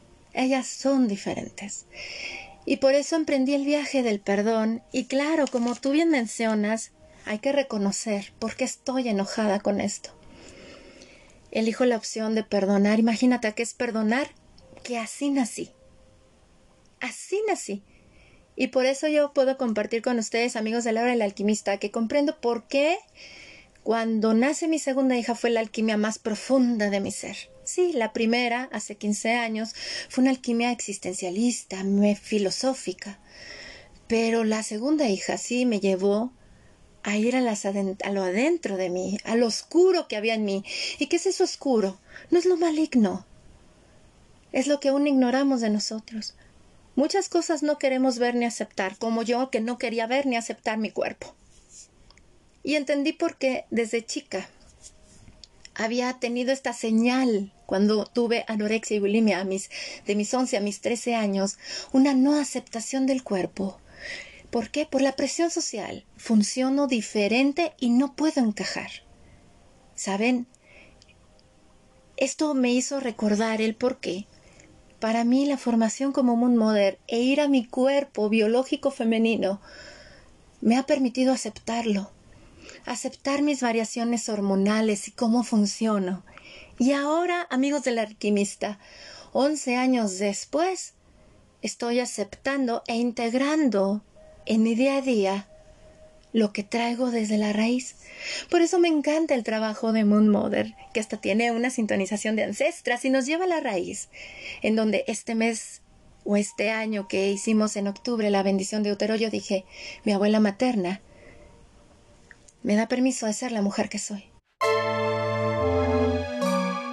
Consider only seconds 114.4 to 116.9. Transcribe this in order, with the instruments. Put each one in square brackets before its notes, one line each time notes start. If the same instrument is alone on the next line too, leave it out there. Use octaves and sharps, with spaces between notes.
[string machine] A2 A5 [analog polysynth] A4 E5 C6 [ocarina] D5
[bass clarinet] F2 [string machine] B3 G#5
[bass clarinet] F#3 [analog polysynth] C#5 D6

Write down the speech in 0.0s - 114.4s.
Ellas son diferentes. Y por eso emprendí el viaje del perdón. Y claro, como tú bien mencionas, hay que reconocer por qué estoy enojada con esto. Elijo la opción de perdonar. Imagínate que es perdonar que así nací. Así nací. Y por eso yo puedo compartir con ustedes, amigos de la hora del alquimista, que comprendo por qué cuando nace mi segunda hija fue la alquimia más profunda de mi ser. Sí, la primera, hace 15 años, fue una alquimia existencialista, filosófica. Pero la segunda hija sí me llevó a ir a, a, lo adentro de mí, a lo oscuro que había en mí. ¿Y qué es eso oscuro? No es lo maligno. Es lo que aún ignoramos de nosotros. Muchas cosas no queremos ver ni aceptar, como yo que no quería ver ni aceptar mi cuerpo. Y entendí por qué desde chica había tenido esta señal cuando tuve anorexia y bulimia a mis, de mis 11 a mis 13 años, una no aceptación del cuerpo. ¿Por qué? Por la presión social. Funciono diferente y no puedo encajar. ¿Saben? Esto me hizo recordar el por qué. Para mí la formación como Moon Mother e ir a mi cuerpo biológico femenino me ha permitido aceptarlo, aceptar mis variaciones hormonales y cómo funciono. Y ahora, amigos del alquimista, once años después, estoy aceptando e integrando en mi día a día lo que traigo desde la raíz. Por eso me encanta el trabajo de Moon Mother, que hasta tiene una sintonización de ancestras y nos lleva a la raíz, en donde este mes o este año que hicimos en octubre la bendición de útero, yo dije, mi abuela materna me da permiso de ser la mujer que soy,